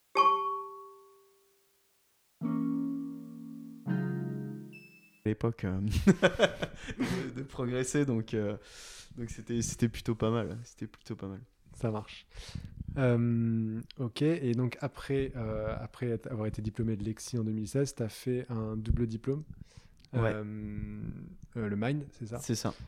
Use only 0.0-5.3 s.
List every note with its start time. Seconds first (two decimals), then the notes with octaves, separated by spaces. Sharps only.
0.15 G4 A5 C#6
2.41 E3 A#3 C#4
3.86 C#3 E3 F#3 G#3 D#4 F4
4.73 E7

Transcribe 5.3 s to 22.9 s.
l'époque, de, de progresser, donc donc c'était c'était plutôt pas mal. C'était plutôt pas mal. Ça marche. Euh, ok, et donc après, euh, après avoir été diplômé de Lexi en 2016, tu as fait un double diplôme. Ouais. Euh, euh, le Mind, c'est ça? C'est ça.